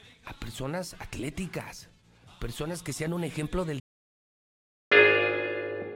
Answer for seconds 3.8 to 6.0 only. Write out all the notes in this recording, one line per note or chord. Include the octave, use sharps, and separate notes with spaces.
G#1 D4 F4 G#4 G#5 A#5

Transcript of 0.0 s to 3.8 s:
a personas atléticas. Personas que sean un ejemplo del